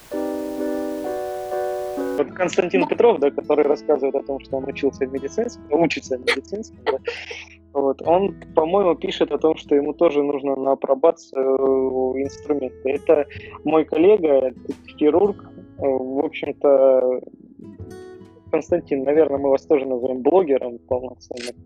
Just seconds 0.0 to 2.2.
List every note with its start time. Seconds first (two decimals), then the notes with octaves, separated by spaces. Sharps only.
0.11 C4 D#4 G4 B4 D5
0.58 C4 D#4 G4 B4 D5
1.04 F#4 B4 D5 F#5
1.51 F#4 B4 D5 F#5
1.97 C#4 F#4 B4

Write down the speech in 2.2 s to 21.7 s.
Вот Константин. Петров, да, который рассказывает о том, что он учился в медицинском, учится в медицинском, да, вот, он, по-моему, пишет о том, что ему тоже нужно на апробацию инструменты. Это мой коллега, хирург, в общем-то, Константин, наверное, мы вас тоже назовем блогером полноценным.